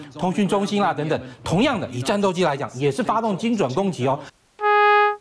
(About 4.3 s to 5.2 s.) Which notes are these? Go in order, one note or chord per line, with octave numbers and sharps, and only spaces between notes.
G#4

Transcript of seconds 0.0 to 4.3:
通讯中心啦等等，同样样的以战斗机来讲，也是发动精准攻击哦。